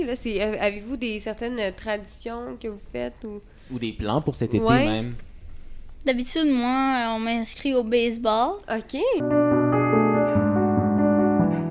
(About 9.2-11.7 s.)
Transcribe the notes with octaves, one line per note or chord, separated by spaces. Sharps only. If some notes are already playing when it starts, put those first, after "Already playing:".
Already playing: B2 D4
D4
B2
G#4
A3
D4
G#2
F#4
G#2
D4
F#4
E3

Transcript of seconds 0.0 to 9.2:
là? C'est, euh, Avez-vous des certaines traditions que vous faites? Ou... Ou des plans pour cet été Ouais. même? D'habitude, moi, euh, on m'inscrit au baseball, OK.